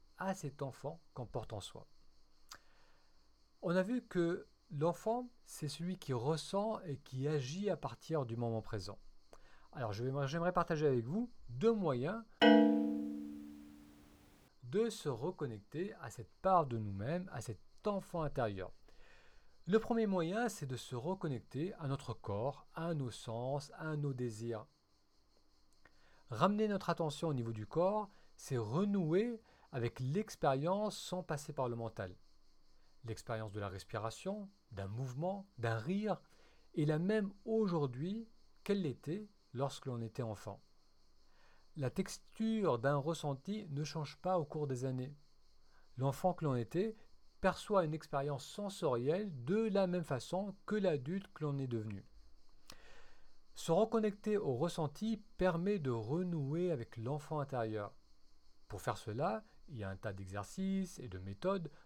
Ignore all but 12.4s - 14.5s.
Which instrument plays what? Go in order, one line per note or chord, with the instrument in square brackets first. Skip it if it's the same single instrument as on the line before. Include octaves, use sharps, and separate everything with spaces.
[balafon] A3 D4 A#4 B4 E5 G#5